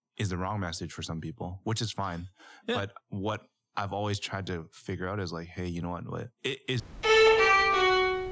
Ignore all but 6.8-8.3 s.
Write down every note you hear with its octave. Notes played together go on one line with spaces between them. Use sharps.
A4
G4
F#4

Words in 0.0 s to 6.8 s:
is the wrong message for some people, which is fine. Yeah. But what I've always tried to figure out is like, hey, you know what? what i-